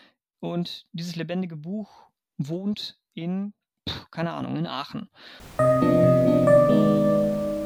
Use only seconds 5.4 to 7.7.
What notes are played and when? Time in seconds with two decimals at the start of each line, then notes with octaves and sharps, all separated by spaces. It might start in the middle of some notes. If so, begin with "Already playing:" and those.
5.59 C3 D#5
5.82 F3 B3 D4
6.03 C3
6.25 F3 B3 D4
6.47 D#3 D5
6.69 G#3 B3 D#4